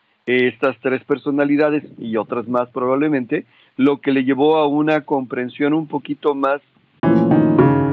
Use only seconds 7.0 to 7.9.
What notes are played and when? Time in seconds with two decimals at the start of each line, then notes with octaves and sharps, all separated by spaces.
7.03 A#2 E3 F3 A3 C#4
7.31 D#3
7.58 C#3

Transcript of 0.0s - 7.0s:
estas tres personalidades y otras más probablemente, lo que le llevó a una comprensión un poquito más